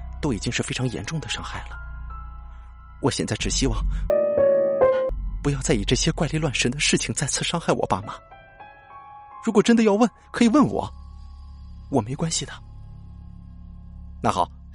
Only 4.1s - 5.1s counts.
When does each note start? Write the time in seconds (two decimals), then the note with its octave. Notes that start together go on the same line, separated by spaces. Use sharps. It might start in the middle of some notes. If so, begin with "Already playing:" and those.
Already playing: D5 D#5
4.37 C#5
4.81 C5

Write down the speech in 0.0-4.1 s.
都已经是非常严重的伤害了。我现在只希望